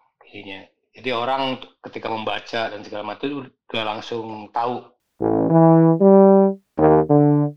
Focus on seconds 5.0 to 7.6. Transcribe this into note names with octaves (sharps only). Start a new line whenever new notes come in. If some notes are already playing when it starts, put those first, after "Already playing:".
A1
E3
G3
D#2
D3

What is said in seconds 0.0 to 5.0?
ininya. Jadi orang ketika membaca dan segala macam itu udah langsung tahu